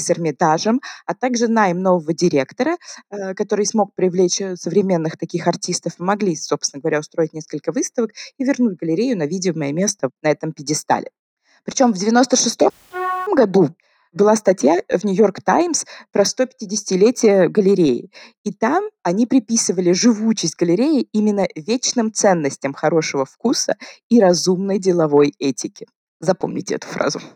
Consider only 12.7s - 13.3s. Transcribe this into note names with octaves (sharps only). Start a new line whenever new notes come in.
F#4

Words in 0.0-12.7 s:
с Эрмитажем, а также найм нового директора, а, который смог привлечь э, современных таких артистов, могли, собственно говоря, устроить несколько выставок и вернуть галерею на видимое место на этом пьедестале. Причем в 96